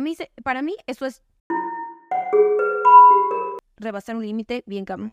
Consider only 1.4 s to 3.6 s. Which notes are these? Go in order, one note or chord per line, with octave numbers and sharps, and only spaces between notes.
E4
F#5
G#4
B4
B5
G4
A#4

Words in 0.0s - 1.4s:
A mí, se- para mí, eso es